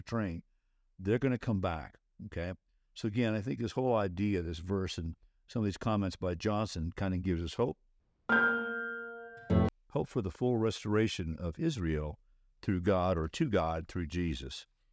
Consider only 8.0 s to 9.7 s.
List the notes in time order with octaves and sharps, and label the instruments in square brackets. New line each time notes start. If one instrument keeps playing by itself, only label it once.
[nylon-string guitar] A#3 [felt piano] F6 G6
[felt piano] F1 [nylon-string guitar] A2 A3